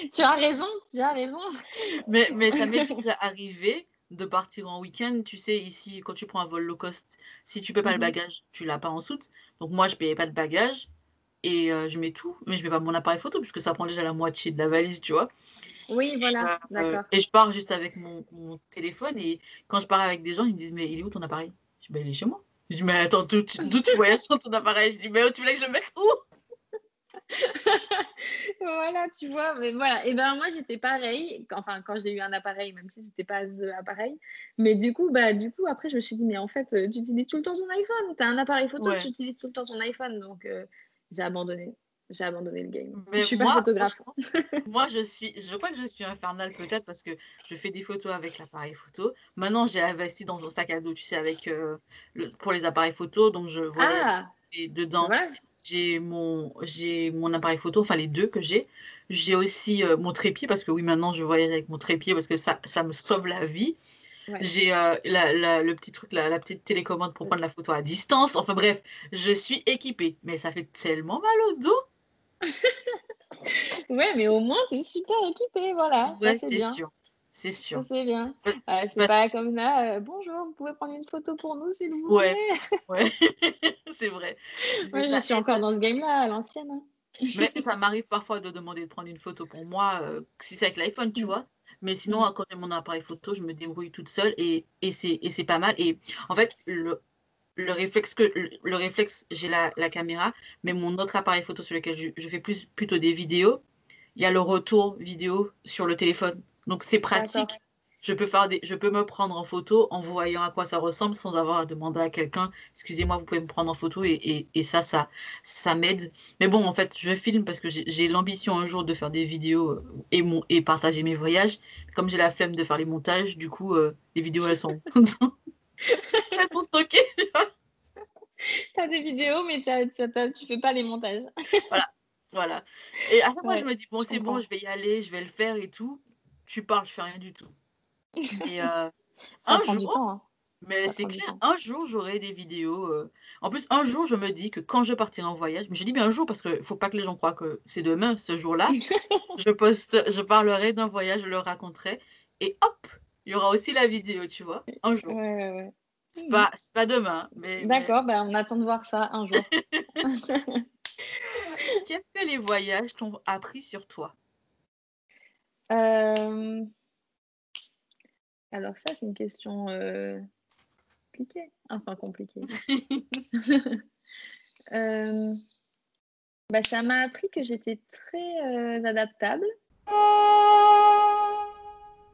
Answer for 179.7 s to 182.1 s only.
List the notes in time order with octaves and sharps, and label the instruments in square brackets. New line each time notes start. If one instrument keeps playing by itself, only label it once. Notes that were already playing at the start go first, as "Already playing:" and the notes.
[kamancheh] G#4